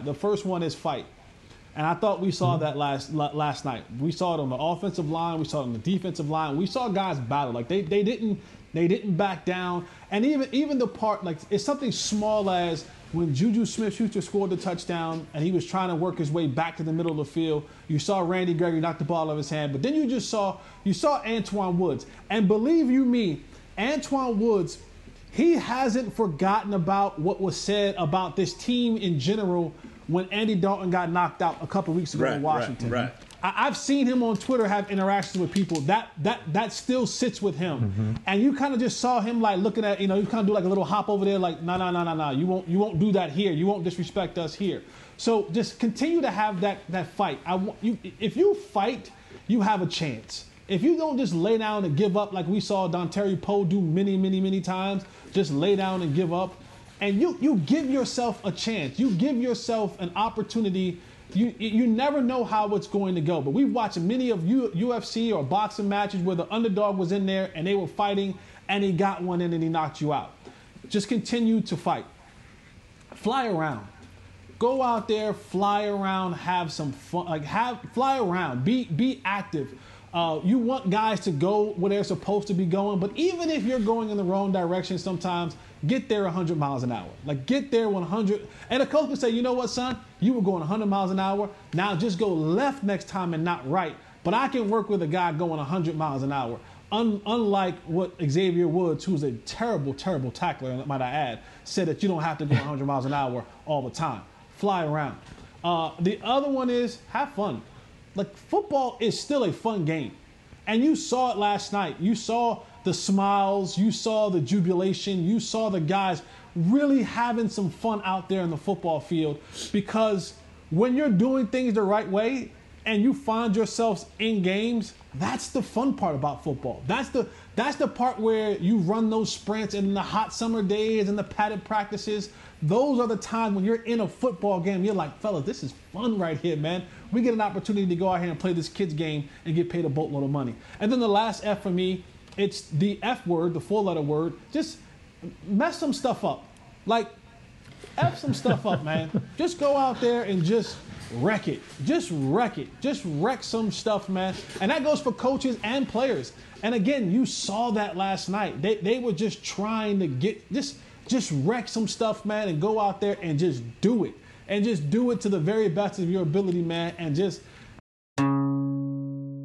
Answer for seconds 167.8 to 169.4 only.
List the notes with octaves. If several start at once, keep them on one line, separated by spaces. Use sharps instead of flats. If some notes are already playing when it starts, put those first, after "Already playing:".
C#3